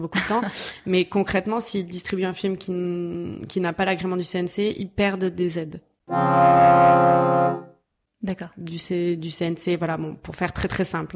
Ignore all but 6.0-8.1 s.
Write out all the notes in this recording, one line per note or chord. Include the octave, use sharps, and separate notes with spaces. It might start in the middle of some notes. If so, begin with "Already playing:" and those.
C#3 F3 C4 F4